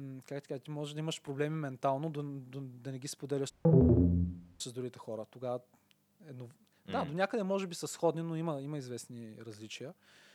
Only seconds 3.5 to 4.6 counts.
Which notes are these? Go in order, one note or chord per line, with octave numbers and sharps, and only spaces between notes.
E3
C3
E2
A#2
F2